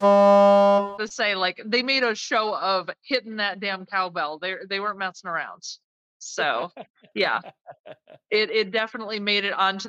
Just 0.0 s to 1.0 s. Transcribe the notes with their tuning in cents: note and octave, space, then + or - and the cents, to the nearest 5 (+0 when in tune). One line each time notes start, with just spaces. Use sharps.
G3 +40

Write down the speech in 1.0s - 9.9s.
to say, like they made a show of hitting that damn cowbell. They they weren't messing around. So yeah, it it definitely made it onto